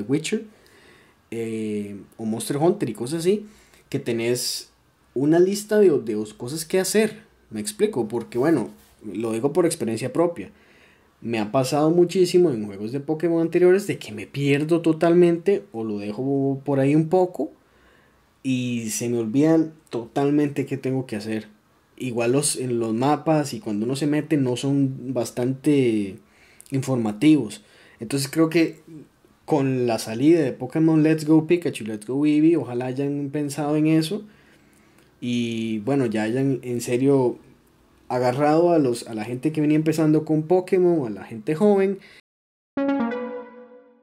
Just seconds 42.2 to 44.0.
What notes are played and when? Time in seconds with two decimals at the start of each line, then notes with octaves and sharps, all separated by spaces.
42.77 C#4
42.88 C#4
43.00 A#3
43.11 B4